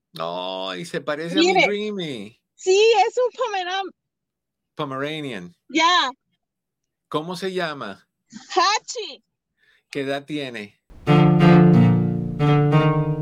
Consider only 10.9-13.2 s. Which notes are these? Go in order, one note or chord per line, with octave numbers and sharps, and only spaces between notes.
D3 F3
D3 F3
A#2
D3
D#3